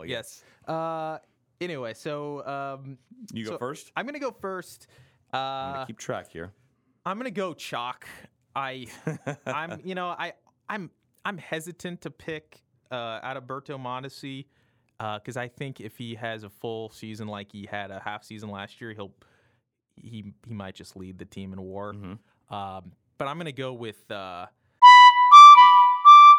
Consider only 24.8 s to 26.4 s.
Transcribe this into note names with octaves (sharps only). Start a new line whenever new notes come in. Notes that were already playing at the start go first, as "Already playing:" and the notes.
B5
D6
B5
D6